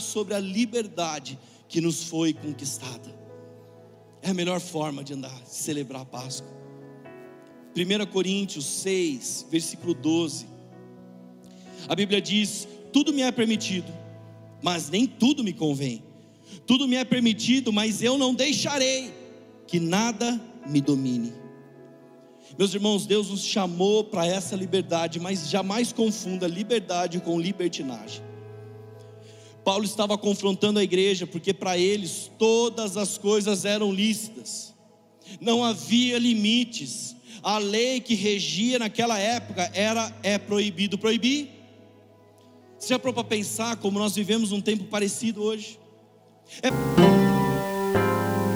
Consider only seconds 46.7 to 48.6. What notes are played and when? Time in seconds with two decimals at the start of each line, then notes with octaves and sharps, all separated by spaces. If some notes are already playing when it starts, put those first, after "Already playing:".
Already playing: C#2 C3 E3 A#3
46.98 F3
47.02 G3
47.95 G#2 F3 C4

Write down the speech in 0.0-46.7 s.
sobre a liberdade que nos foi conquistada. É a melhor forma de andar, de celebrar a Páscoa. 1 Coríntios 6, versículo 12. A Bíblia diz: Tudo me é permitido, mas nem tudo me convém. Tudo me é permitido, mas eu não deixarei que nada me domine. Meus irmãos, Deus nos chamou para essa liberdade, mas jamais confunda liberdade com libertinagem. Paulo estava confrontando a igreja, porque para eles todas as coisas eram lícitas, não havia limites, a lei que regia naquela época era é proibido proibir. Você já parou para pensar como nós vivemos um tempo parecido hoje? É